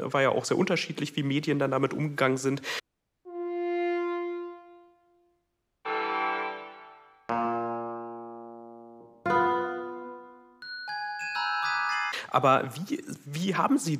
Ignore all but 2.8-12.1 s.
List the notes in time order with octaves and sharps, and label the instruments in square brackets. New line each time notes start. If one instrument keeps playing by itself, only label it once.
[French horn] F4
[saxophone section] D3 E3 G3 A4
[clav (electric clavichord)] A#2
[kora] B3 F4
[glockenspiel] F#6
G#5 G#6
F#6 G#6 D#7 E7
G#5 A#5 B5 E6 F#6 G6
D6 D#6 F#6 G#6 B6 D#7
A6 C7 D#7 F#7